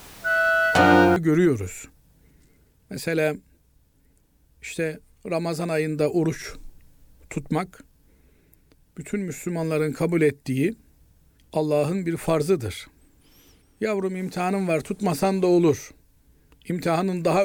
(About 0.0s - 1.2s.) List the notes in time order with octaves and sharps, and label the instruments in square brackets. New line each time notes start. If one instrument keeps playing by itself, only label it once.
[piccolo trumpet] E5 [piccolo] F#6
[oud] F#2 F3 [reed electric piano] D4 F#5 [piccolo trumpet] A#4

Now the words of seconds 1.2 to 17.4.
görüyoruz. Mesela işte Ramazan ayında oruç tutmak bütün Müslümanların kabul ettiği Allah'ın bir farzıdır. Yavrum imtihanın var tutmasan da olur. İmtihanın daha